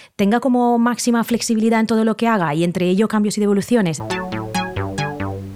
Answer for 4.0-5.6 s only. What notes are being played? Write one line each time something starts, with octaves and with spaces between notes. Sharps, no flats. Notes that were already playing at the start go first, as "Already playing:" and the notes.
Already playing: A2
F#3 A5
A2
F#3 G#5
G2
D3 G#5
G2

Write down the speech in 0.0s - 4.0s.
tenga como máxima flexibilidad en todo lo que haga y entre ello cambios y devoluciones.